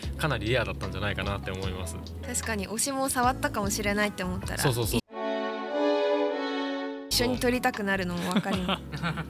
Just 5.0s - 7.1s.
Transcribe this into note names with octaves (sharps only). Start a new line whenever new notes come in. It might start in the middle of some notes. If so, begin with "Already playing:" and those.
A3 C#4 F#4
D4 G#4 B4 D5 F#5
C#4 F#4 A4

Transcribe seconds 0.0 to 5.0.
かなりレアだったんじゃないかなって思います。確かに推しも触ったかもしれないって思ったらそうそうそうそう。